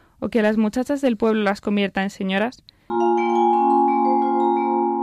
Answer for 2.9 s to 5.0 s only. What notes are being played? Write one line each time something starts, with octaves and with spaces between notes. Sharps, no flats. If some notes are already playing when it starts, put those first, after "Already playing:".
Already playing: A#3 F4 G#5 A#5 C6
F5
A#3 G5
G5
G#5
C#4 C6
C6
A#3 A#5
C5
F4 C5
A#5
A#3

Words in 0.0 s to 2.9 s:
o que las muchachas del pueblo las convierta en señoras?